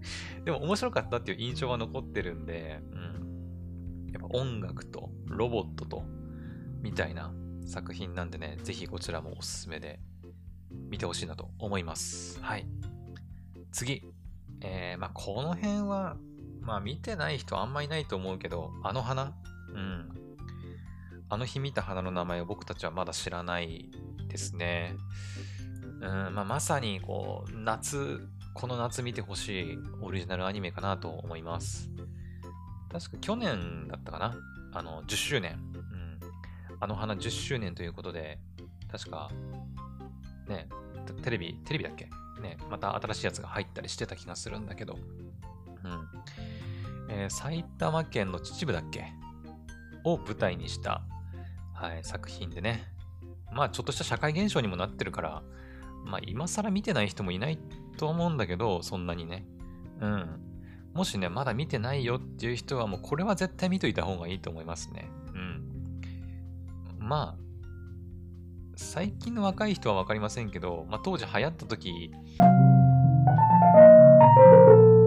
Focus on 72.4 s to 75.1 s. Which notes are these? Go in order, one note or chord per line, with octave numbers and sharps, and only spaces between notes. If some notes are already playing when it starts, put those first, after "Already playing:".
Already playing: C3 F#3 F5
C3
F2
D#3
A#2 F#5
A5
F3 A5
F5
A#3 D#5
C#3
A#2 A#5
C5
F3
A#4
A#2 A4